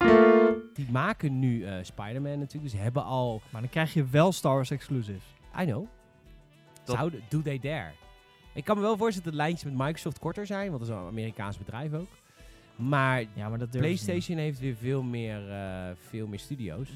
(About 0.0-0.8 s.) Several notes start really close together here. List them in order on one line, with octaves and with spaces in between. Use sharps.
F4 A#3 A3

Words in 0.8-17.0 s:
Die maken nu eh Spider-Man natuurlijk, dus ze hebben al... Maar dan krijg je wel Star Wars exclusives. I know. Dat- Zouden, do they dare? Ik kan me wel voorstellen dat de lijntjes met Microsoft korter zijn, want dat is een Amerikaans bedrijf ook. Maar Ja, maar dat durven ze niet. PlayStation heeft weer veel meer, eh, veel meer studio's.